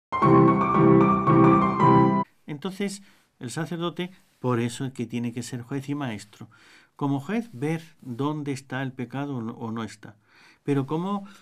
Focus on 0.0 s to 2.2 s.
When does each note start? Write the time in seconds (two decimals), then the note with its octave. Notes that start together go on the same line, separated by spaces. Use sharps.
0.12 C6
0.22 C3 E3 G3 C#6
0.48 C#6
0.61 D6
0.74 C3 E3 G3 C#6
1.01 D6
1.27 C3 E3 G3 C#6
1.44 D6
1.61 C6
1.79 C3 E3 G3 B5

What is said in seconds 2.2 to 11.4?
entonces el sacerdote por eso es que tiene que ser juez y maestro. Como juez, ver dónde está el pecado o no está. Pero como